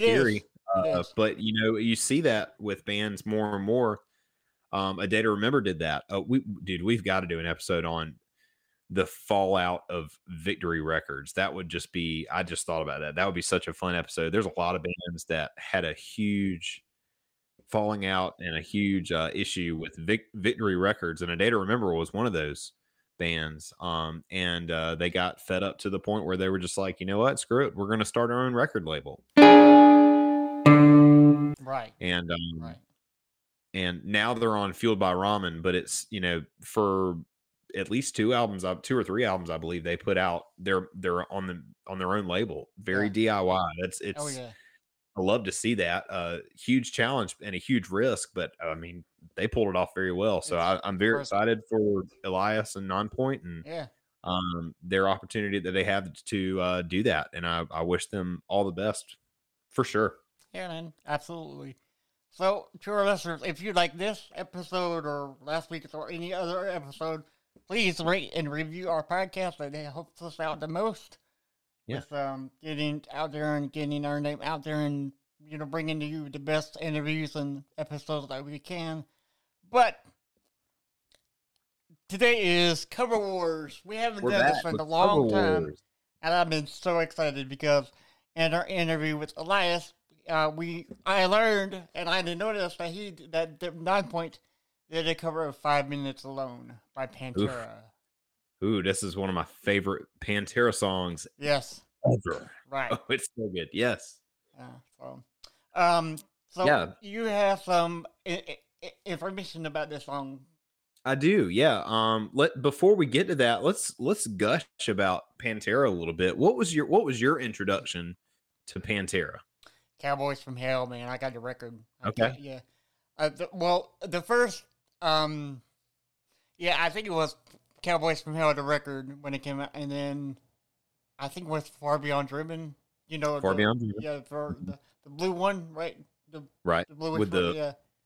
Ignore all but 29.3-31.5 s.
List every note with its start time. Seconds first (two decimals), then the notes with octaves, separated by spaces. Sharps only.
29.37 D4 G#4
30.66 D3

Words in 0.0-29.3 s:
scary. It Uh, is. but you know you see that with bands more and more. Um, a day to remember did that. Uh, we dude, we've got to do an episode on the fallout of Victory Records. That would just be. I just thought about that. That would be such a fun episode. There's a lot of bands that had a huge falling out and a huge uh, issue with Vic- Victory Records, and a day to remember was one of those bands. Um, and uh, they got fed up to the point where they were just like, you know what, screw it, we're going to start our own record label.